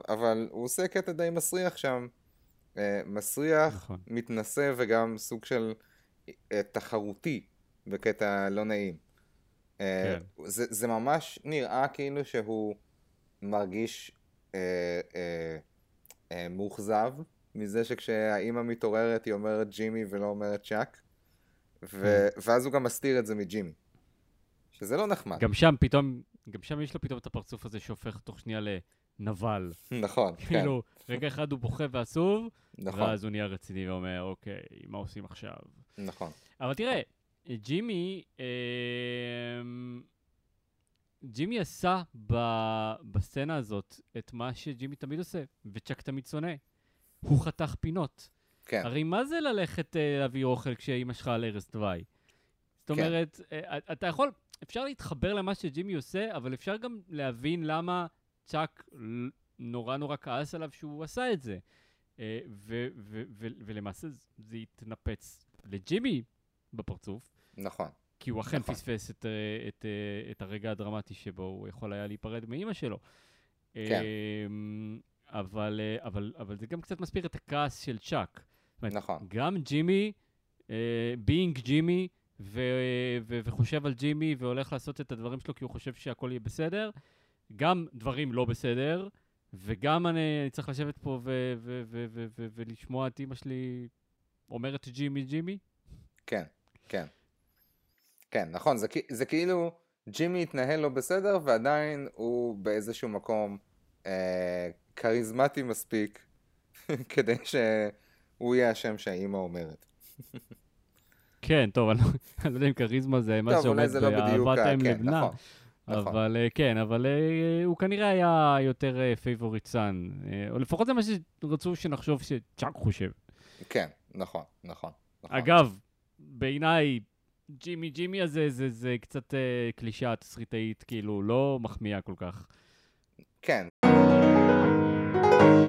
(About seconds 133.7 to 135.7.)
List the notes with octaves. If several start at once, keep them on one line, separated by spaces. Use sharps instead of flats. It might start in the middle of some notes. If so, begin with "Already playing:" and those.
F#2 D#3 B3
C#4
C#4
D#4
G#4
B4
G#2 D#3
F#4
G#4
B4
G#2 D#3 C#5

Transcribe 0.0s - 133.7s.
אבל הוא עושה קטע די מסריח שם. אה, מסריח, נכון. מתנשא וגם סוג של אה, תחרותי בקטע לא נעים. אה, כן. זה, זה ממש נראה כאילו שהוא מרגיש אה, אה, אה, מאוכזב מזה שכשהאימא מתעוררת היא אומרת ג'ימי ולא אומרת צ'אק, ו- ואז הוא גם מסתיר את זה מג'ימי. שזה לא נחמד. גם שם פתאום, גם שם יש לו פתאום את הפרצוף הזה שהופך תוך שנייה לנבל. נכון, כן, כאילו, רגע אחד הוא בוכה ועצוב, נכון, ואז הוא נהיה רציני ואומר, אוקיי, מה עושים עכשיו? נכון. אבל תראה, ג'ימי, אה, ג'ימי עשה ב, בסצנה הזאת את מה שג'ימי תמיד עושה, וצ'אק תמיד שונא. הוא חתך פינות. כן, הרי מה זה ללכת אה, להביא אוכל כשאימא שלך על ערש דווי? זאת כן. אומרת, אה, אתה יכול, אפשר להתחבר למה שג'ימי עושה, אבל אפשר גם להבין למה צ'אק נורא נורא כעס עליו שהוא עשה את זה. ו- ו- ו- ולמעשה זה התנפץ לג'ימי בפרצוף, נכון. כי הוא אכן נכון. פספס את, את, את הרגע הדרמטי שבו הוא יכול היה להיפרד מאימא שלו. כן. אבל, אה, אבל, אבל זה גם קצת מסביר את הכעס של צ'אק. נכון. גם ג'ימי, being Jimmy, ו, ו, וחושב על ג'ימי והולך לעשות את הדברים שלו כי הוא חושב שהכל יהיה בסדר, גם דברים לא בסדר, וגם אני, אני צריך לשבת פה ו, ו, ו, ו, ו, ולשמוע את אימא שלי אומרת ג'ימי ג'ימי. כן, כן. כן, נכון, זה, זה כאילו ג'ימי התנהל לא בסדר ועדיין הוא באיזשהו מקום אה, כריזמטי מספיק כדי שהוא יהיה השם שהאימא אומרת. כן, טוב, אני לא- לא יודע אם כריזמה זה מה שעומד לא באהבת האם כן, לבנה. נכון. נכון. אבל אה, כן, אבל אה, הוא כנראה היה יותר favorite son, או לפחות זה מה שרצו שנחשוב שצ'אק חושב. כן, נכון, נכון. נכון. אגב, בעיניי, ג'ימי ג'ימי הזה זה, קצת אה, קלישאה תסריטאית, כאילו, לא מחמיאה כל כך. כן,